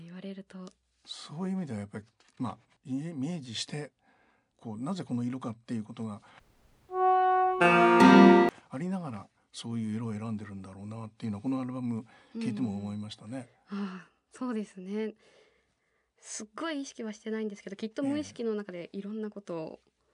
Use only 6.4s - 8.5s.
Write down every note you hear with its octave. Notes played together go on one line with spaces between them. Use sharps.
F#4
F3 A#3
G3 C4 F4